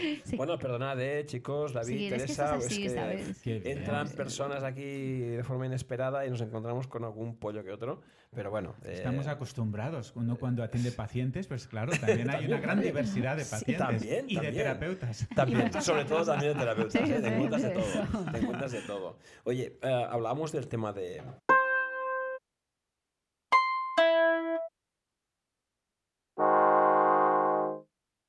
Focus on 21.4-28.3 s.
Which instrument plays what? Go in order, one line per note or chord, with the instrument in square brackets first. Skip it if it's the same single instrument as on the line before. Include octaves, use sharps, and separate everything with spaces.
[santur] C5
[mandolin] C6
E4
[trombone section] D#3 G#3 F#4 C5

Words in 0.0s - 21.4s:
Sí. bueno perdonad, eh, chicos, David, Sí, es que Teresa, es así, es que ¿sabes? Qué bien. entran personas aquí de forma inesperada y nos encontramos con algún pollo que otro, pero bueno. eh, Estamos acostumbrados. Uno cuando atiende pacientes, pues claro, también hay una gran diversidad de pacientes También, y de también. terapeutas. También, sobre todo también de terapeutas, Sí, ¿eh? te sí, encuentras de todo. Te encuentras de todo. Oye, eh, hablábamos del tema de,